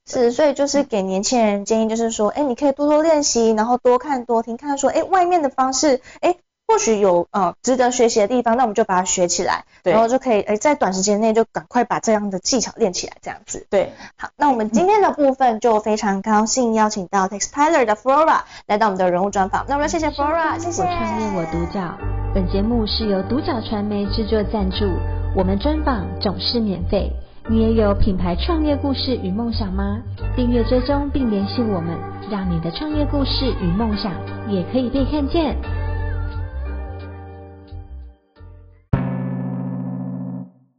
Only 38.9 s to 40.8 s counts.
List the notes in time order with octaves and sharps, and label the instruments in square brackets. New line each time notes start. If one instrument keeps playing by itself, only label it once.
[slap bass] C3 F#3 B3